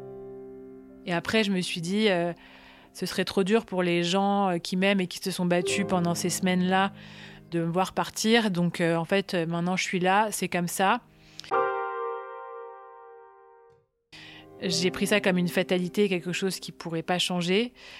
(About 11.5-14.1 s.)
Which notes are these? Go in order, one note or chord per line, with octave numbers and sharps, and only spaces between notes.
G4 A#4 C5 D6 F6